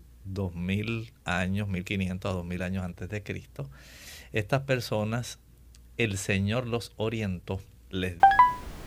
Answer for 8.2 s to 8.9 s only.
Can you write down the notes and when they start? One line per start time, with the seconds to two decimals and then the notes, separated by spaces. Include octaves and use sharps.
8.23 G5
8.31 G#6
8.39 B5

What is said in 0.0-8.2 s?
2000 años, 1500 a 2000 años antes de Cristo, estas personas, el Señor los orientó, les